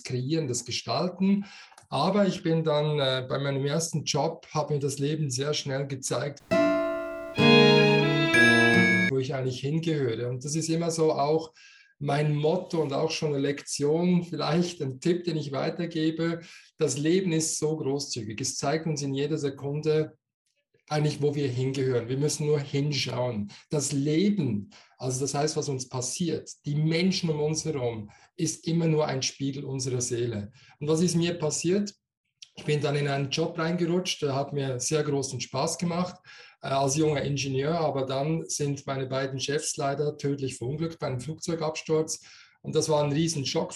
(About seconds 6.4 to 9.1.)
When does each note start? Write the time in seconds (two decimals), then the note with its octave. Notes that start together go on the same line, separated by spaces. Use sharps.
6.51 D4 F4 E5
7.38 D3 G#3 A#3 A#4 F5 G#5
8.00 E4
8.34 A#2 B4 G#6 D7
8.73 A2 F#3 C#7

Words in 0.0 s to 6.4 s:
Kreieren, das Gestalten. Aber ich bin dann äh, bei meinem ersten Job, habe mir das Leben sehr schnell gezeigt,